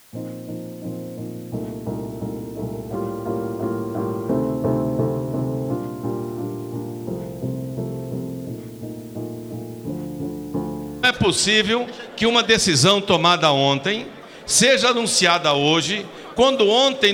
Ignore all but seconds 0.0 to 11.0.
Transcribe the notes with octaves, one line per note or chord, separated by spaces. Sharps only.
A#2 F3 C4 D#4
A#2 F3 C4 D#4
A#2 F3 C4 D#4
A#2 F3 C4 D#4
C2 A#2 A3 D#4
C2 A#2 A3 D#4
C2 A#2 A3 D#4
C2 A#2 A3 D#4
A2 G3 A#3 F4
A2 G3 A#3 F4
A2 G3 A#3 F4
A2 G3 A#3 F4
D2 C3 D#3 A3 C4
D2 C3 D#3 A3 C4
D2 C3 D#3 A3 C4
D2 C3 D#3 A3 C4
A#2 G3 D4 F4
A#2 G3 D4 F4
A#2 G3 D4 F4
A#2 G3 D4 F4
C2 C3 F3 A3 C4
C2 C3 F3 A3 C4
C2 C3 F3 A3 C4
C2 C3 F3 A3 C4
A#2 A3 D#4
A#2 A3 D#4
A#2 A3 D#4
A#2 A3 D#4
D2 D3 F3
D2 D3 F3
D2 D3 F3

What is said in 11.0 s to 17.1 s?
é possível que uma decisão tomada ontem seja anunciada hoje, quando ontem